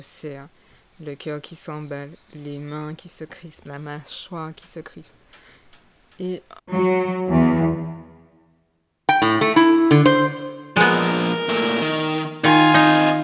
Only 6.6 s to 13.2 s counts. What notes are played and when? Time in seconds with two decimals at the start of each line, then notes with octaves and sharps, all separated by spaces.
6.72 F#3
7.29 E2
9.09 G5
9.22 A2
9.41 A3
9.56 E4
9.91 D3
10.06 C5
10.77 A#2 F3 G#3 B3 A#4
11.49 A#2 A3
11.81 D#3
12.44 D#3 D#4 F4 G#5
12.74 C4 D#4 D#5